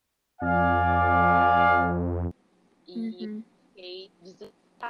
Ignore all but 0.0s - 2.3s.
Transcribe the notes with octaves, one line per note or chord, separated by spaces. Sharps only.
F2 D5 F5 G#5